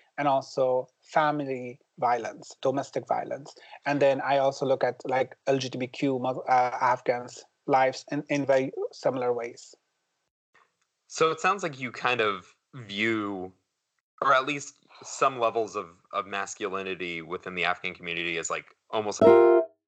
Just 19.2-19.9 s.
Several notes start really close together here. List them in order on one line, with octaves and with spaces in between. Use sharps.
E5 A#4 F4 G4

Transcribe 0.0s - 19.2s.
and also family violence, domestic violence. And then I also look at like LGBTQ uh, Afghans' lives in, in very similar ways. So it sounds like you kind of view, or at least some levels of, of masculinity within the Afghan community as like almost